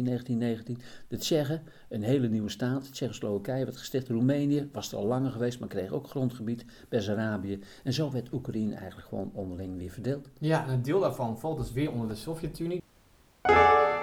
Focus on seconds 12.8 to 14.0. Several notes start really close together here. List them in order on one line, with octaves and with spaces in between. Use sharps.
F#5 G#4 A4 D5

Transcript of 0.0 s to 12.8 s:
1919. De Tsjechen, een hele nieuwe staat, Tsjechoslowakije werd gesticht, Roemenië was er al langer geweest, maar kreeg ook grondgebied, Bessarabië. En zo werd Oekraïne eigenlijk gewoon onderling weer verdeeld. Ja, en een deel daarvan valt dus weer onder de Sovjet-Unie.